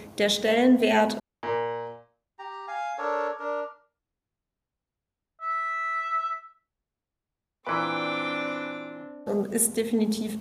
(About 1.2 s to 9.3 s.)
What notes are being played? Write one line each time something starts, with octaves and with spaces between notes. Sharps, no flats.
A#2
G4 A#5
F5 G#5
D4 A4 A#4 C#5
D4 A#4
E5
A#2 E3 C4 D4 B4 G5 D6